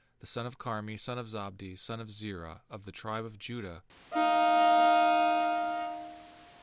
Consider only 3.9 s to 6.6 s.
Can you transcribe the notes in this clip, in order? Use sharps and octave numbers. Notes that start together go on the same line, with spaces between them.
D#4 F5